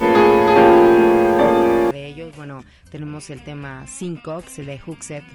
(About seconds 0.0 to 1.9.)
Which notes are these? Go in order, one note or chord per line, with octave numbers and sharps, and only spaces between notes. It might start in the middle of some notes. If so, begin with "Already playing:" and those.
Already playing: A2 F3 A#3 C#4 G#4 A4 B4
A2 G#4
G#4
F3 A#3 C#4 G4
A2
F3 A#3 C#4 D5